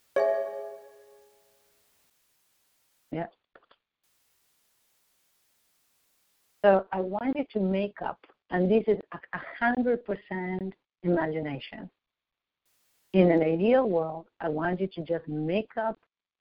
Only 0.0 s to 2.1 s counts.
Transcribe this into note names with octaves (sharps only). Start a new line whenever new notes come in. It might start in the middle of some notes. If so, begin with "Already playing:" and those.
G#4 C#5 E5 G#5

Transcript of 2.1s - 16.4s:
Yeah. So I want you to make up, and this is a hundred percent imagination. In an ideal world, I want you to just make up